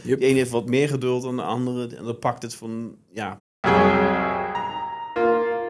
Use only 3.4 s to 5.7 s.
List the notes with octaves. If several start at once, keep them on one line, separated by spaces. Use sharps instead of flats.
C2 F2 F#3 G#4 G5
A#5
A#3 F4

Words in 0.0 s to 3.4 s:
Yep. De ene heeft wat meer geduld dan de andere en dan pakt het, van, ja,